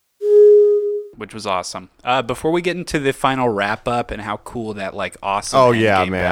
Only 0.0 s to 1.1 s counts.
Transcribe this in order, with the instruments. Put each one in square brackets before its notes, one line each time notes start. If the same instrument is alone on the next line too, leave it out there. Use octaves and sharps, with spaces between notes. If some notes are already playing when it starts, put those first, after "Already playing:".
[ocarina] G#4